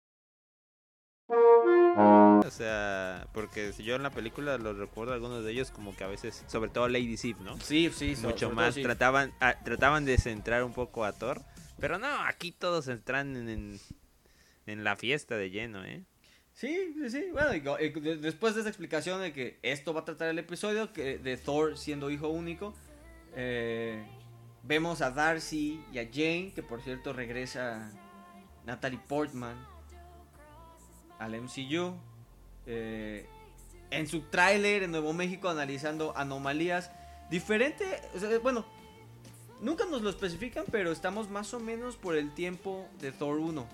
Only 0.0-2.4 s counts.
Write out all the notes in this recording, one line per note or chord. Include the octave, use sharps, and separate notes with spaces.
A#3
F4
G#2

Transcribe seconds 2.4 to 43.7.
O sea, porque si yo en la película los recuerdo algunos de ellos como que a veces, sobre todo Lady Sif, ¿no? Sí, sí, so- Mucho más trataban ah, trataban de centrar un poco a Thor, pero no, aquí todos entran en, en, en la fiesta de lleno, ¿eh? Sí, sí, sí. Bueno, y de- después de esa explicación de que esto va a tratar el episodio, que de Thor siendo hijo único, eh, vemos a Darcy y a Jane, que por cierto regresa Natalie Portman al MCU. eh, en su tráiler en Nuevo México analizando anomalías diferente, bueno, nunca nos lo especifican, pero estamos más o menos por el tiempo de Thor 1,